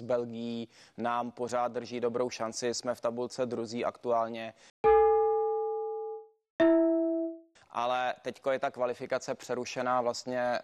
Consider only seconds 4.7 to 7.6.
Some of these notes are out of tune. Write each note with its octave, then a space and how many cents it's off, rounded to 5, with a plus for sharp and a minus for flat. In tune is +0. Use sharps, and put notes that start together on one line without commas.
A4 +0 G#5 -15 D6 +30
E4 +10 E5 -15